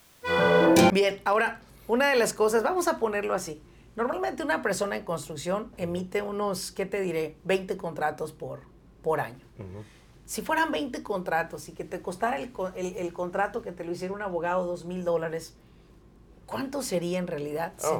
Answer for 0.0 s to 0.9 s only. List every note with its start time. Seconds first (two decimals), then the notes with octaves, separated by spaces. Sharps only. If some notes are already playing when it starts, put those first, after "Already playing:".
0.24 F2 B4
0.38 F3 D5 G6
0.61 E4 C5 A5
0.76 F4 G5